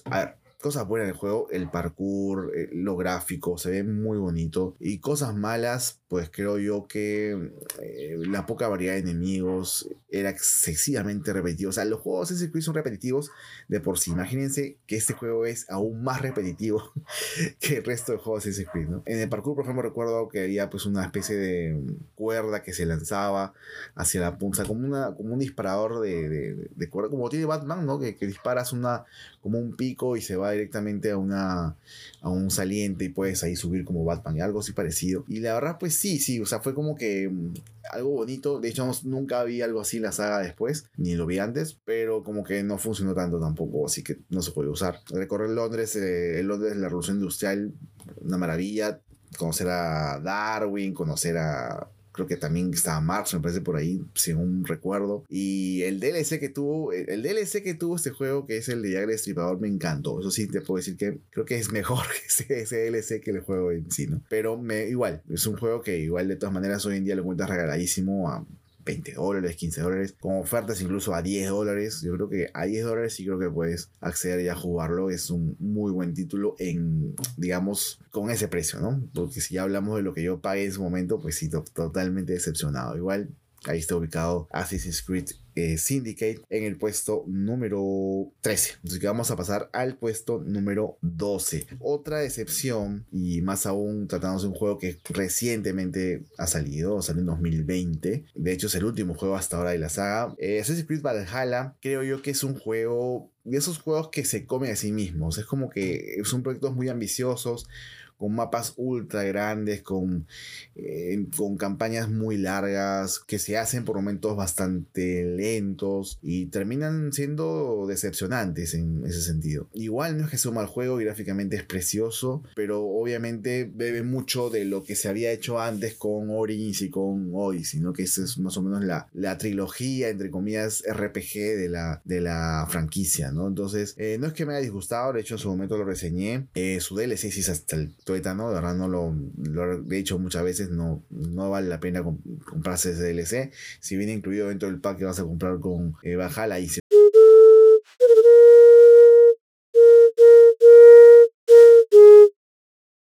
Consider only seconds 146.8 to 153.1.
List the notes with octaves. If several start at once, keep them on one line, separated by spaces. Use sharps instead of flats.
G#4
A4
B4
A#4
A4
A#4
A#4
A#4
A#4
A#4
G#4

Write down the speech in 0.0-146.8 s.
A ver, cosas buenas del juego, el parkour, eh, lo gráfico, se ve muy bonito. Y cosas malas, pues creo yo que eh, la poca variedad de enemigos era excesivamente repetitivo. O sea, los juegos de Creed son repetitivos de por sí. Imagínense que este juego es aún más repetitivo que el resto de juegos de Creed, ¿no? En el parkour, por ejemplo, recuerdo que había pues una especie de cuerda que se lanzaba hacia la punta, como, una, como un disparador de, de, cuerda, como tiene Batman, ¿no? Que, que disparas una, como un pico y se va directamente a, una, a un saliente y puedes ahí subir como Batman, y algo así parecido. Y la verdad, pues sí, sí, o sea, fue como que mm, algo bonito. De hecho, nunca vi algo así en la saga después, ni lo vi antes, pero como que no funcionó tanto tampoco, así que no se puede usar. Recorrer Londres, eh, el Londres, la revolución industrial, una maravilla. Conocer a Darwin, conocer a creo que también estaba Marx, me parece por ahí, según recuerdo. Y el DLC que tuvo, el DLC que tuvo este juego, que es el de Jack Destripador, me encantó. Eso sí, te puedo decir que creo que es mejor ese, ese DLC que el juego en sí, ¿no? Pero me, igual, es un juego que igual de todas maneras hoy en día lo encuentras regaladísimo a 20 dólares, 15 dólares, con ofertas incluso a 10 dólares. Yo creo que a 10 dólares sí creo que puedes acceder y a jugarlo. Es un muy buen título en, digamos, con ese precio, ¿no? Porque si ya hablamos de lo que yo pagué en su momento, pues sí, totalmente decepcionado. Igual Ahí está ubicado Assassin's Creed eh, Syndicate en el puesto número 13. Así que vamos a pasar al puesto número 12. Otra decepción, y más aún tratándose de un juego que recientemente ha salido, salió en 2020. De hecho, es el último juego hasta ahora de la saga. Eh, Assassin's Creed Valhalla, creo yo que es un juego de esos juegos que se come a sí mismos. Es como que son proyectos muy ambiciosos con mapas ultra grandes, con, eh, con campañas muy largas, que se hacen por momentos bastante lentos y terminan siendo decepcionantes en ese sentido. Igual no es que sea un mal juego, gráficamente es precioso, pero obviamente bebe mucho de lo que se había hecho antes con Origins y con Odyssey, sino que esa es más o menos la, la trilogía, entre comillas, RPG de la, de la franquicia, ¿no? Entonces, eh, no es que me haya disgustado, de hecho en su momento lo reseñé, eh, su DLC es hasta el ¿no? De verdad no lo, lo, he muchas veces, no, no vale la pena comprarse ese DLC. Si viene incluido dentro del pack que vas a comprar con eh, Bajala y si